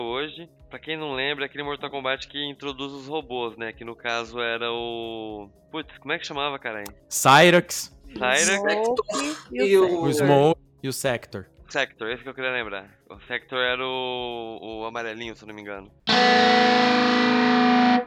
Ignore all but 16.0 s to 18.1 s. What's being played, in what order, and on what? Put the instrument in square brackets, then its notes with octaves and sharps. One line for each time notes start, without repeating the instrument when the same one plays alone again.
[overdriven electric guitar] A3 B3